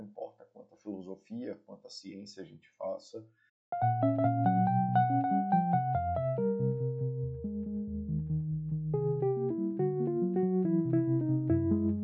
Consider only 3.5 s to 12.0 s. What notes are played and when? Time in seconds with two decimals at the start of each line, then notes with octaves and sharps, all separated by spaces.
3.72 F5
3.82 A#2 F#5
4.03 C#4 E5
4.18 E5
4.24 A#2 F5
4.45 F#3 F#5
4.67 B2 G5
4.88 B2
4.96 F#5
5.10 C#4
5.24 F#5
5.31 G3
5.52 F3 G5
5.73 C3 F#5
5.95 F2 F5
6.16 C3 E5
6.38 G3 A#4
6.59 C3
6.80 C3
7.01 C3
7.23 D#2
7.44 G#3
7.66 G#3
7.87 D#2
8.08 D#3
8.30 D#3
8.51 C2
8.72 D#3
8.94 C3 G#4
9.15 C3
9.22 G4
9.36 A#3
9.50 E4
9.58 G3
9.79 D3 F#4
10.00 A#3
10.07 F4
10.22 F#3
10.36 F#4
10.43 F#3
10.64 E3 E4
10.85 C3
10.93 E4
11.07 C3
11.21 D#4
11.29 C3
11.50 F#2 E4
11.71 G#3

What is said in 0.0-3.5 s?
importa quanta filosofia, quanta ciência a gente faça,